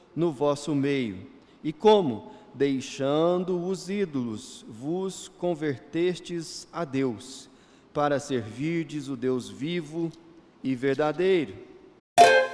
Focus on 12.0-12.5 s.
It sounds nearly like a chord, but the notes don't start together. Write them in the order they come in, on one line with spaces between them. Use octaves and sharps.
F5 A4 C5 G#5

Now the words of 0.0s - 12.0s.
no vosso meio e como deixando os ídolos, vos convertestes a Deus, para servirdes o Deus vivo e verdadeiro,